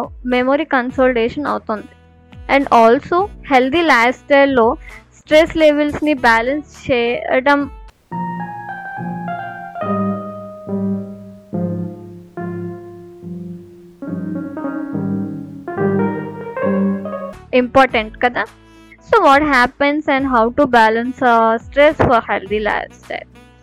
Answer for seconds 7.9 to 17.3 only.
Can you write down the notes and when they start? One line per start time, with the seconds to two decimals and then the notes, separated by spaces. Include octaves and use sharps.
8.11 C2 A#2 F3 A#5
8.40 G#5
8.69 G5
8.85 G5
8.97 C2 A#2 F3 G#5
9.28 F5
9.39 G5
9.75 F5
9.81 G#2 G3 D#5
10.67 G#2 G3
11.52 G#2 F3
12.37 G#2 F3 F4
13.22 G2 F3
14.02 C#4
14.07 G2 F3 D#4
14.36 C#4
14.57 D#4
14.64 C#4
14.93 G#2 D#3 G3
15.68 F4
15.77 G#2 D#3 G3 G4
15.99 A#4
16.19 A#4
16.41 A#4
16.57 C5
16.62 G2 G3 C#5
17.05 D#5
17.12 C#5